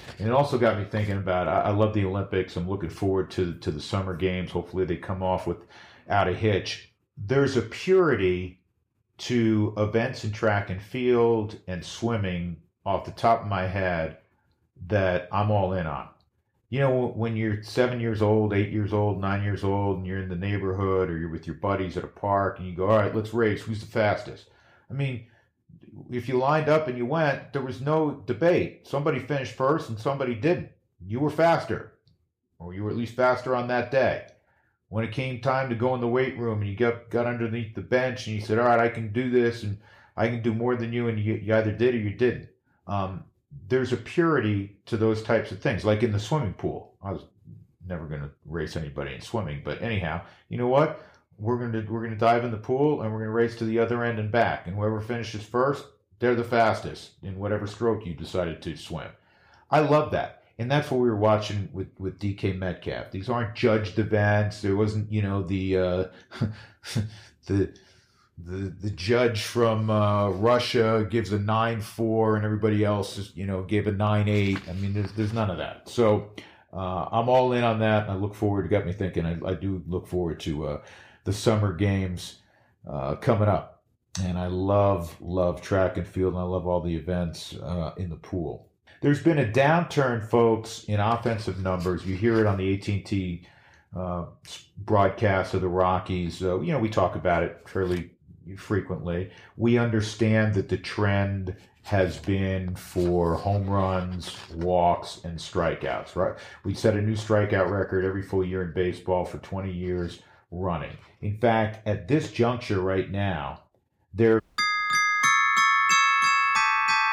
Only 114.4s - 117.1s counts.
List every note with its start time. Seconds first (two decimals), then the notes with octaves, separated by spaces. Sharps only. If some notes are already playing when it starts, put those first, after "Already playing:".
114.58 D#6 G#6 C7
114.90 D#6 G#6 C7
115.23 C#6 E6 A6 C#7
115.57 C#6 E6 A6 C#7
115.89 C#6 E6 G#6 C#7 E7
116.22 C#6 E6 G#6 C#7 E7
116.55 A5 D6 G6 B6 D#7
116.88 A5 D6 G6 B6 D#7